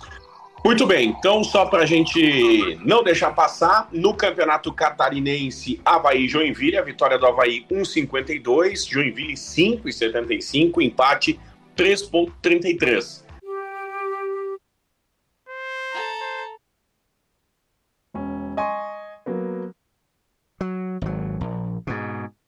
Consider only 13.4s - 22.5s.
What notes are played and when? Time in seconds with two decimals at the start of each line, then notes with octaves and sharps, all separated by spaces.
13.44 G4
15.49 C5
15.91 A4 A#5
16.21 C5
18.14 E1 C#4
18.57 D#5 G#5 C6 C#6
19.26 F#3 A#3 B3
20.61 F#3
21.02 G#1 F#3
21.41 A#1
21.87 G#2 B2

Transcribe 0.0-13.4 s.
Muito bem, então só para a gente não deixar passar, no Campeonato Catarinense, Havaí Joinville, a vitória do Havaí 1,52, Joinville 5,75, empate 3,33.